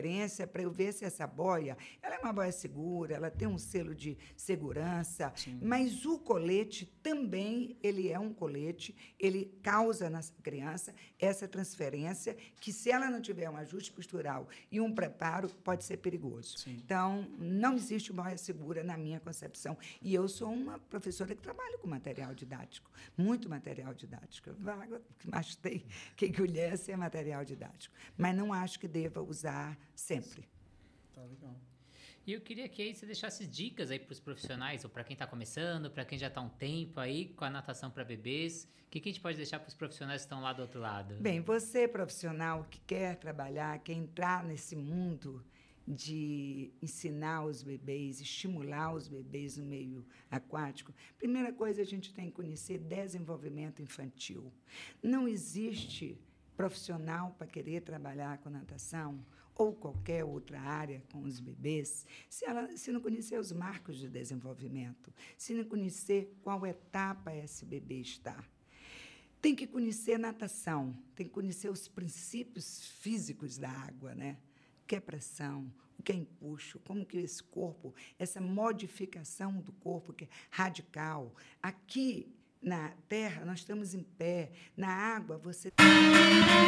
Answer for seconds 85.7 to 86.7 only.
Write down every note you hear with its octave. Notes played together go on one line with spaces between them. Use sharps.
G3 D#4
G3 E4
G#3
E4
G3 F4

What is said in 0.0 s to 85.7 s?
referência para eu ver se essa boia, ela é uma boia segura, ela tem um selo de segurança, Sim. mas o colete também, ele é um colete, ele causa na criança essa transferência que se ela não tiver um ajuste postural e um preparo, pode ser perigoso. Sim. Então, não existe boia segura na minha concepção. E eu sou uma professora que trabalha com material didático, muito material didático. O que mais tem que conhece é material didático. Mas não acho que deva usar sempre. Tá legal. E eu queria que aí você deixasse dicas aí para os profissionais, ou para quem está começando, para quem já está um tempo aí com a natação para bebês. O que, que a gente pode deixar para os profissionais que estão lá do outro lado? Bem, você profissional que quer trabalhar, quer entrar nesse mundo de ensinar os bebês, estimular os bebês no meio aquático, primeira coisa a gente tem que conhecer desenvolvimento infantil. Não existe profissional para querer trabalhar com natação ou qualquer outra área com os bebês, se, ela, se não conhecer os marcos de desenvolvimento, se não conhecer qual etapa esse bebê está. Tem que conhecer natação, tem que conhecer os princípios físicos da água, né? O que é pressão, o que é empuxo, como que esse corpo, essa modificação do corpo que é radical. Aqui na terra nós estamos em pé, na água você